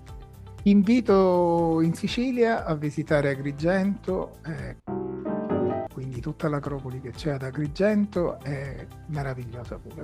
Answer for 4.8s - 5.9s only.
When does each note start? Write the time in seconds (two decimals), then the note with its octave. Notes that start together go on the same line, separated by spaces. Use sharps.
4.87 C2 F#3
5.25 D3 G3 A3 D#4
5.50 G#1 F#2 B2 D#3 D4 G#4
5.70 D#4 D#5 E5 G5